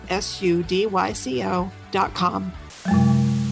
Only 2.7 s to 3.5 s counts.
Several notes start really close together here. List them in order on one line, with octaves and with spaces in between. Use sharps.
F#3 G#3 F#2 C3